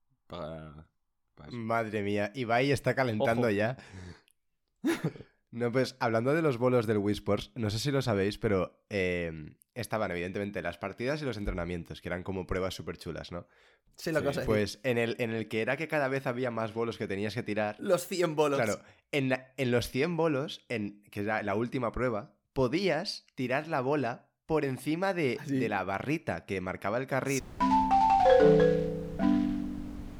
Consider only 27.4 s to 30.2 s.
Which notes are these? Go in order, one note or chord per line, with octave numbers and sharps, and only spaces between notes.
G3 C4 B5
A5
G5
A5
G5
F#5
C5
B4
E3 G3 D4 A4
B4
G3 B3 D4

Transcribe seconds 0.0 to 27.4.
para... para eso. Madre mía, Ibai está calentando Ojo. ya. No, pues hablando de los bolos del Wii Sports, no sé si lo sabéis, pero eh, estaban evidentemente las partidas y los entrenamientos, que eran como pruebas súper chulas, ¿no? Sí, lo Sí, que. Pues en el, en el que era que cada vez había más bolos que tenías que tirar. Los 100 bolos. Claro, en, la- en los 100 bolos, en, que era la última prueba, podías tirar la bola por encima de, Ah, de la barrita que marcaba el carril.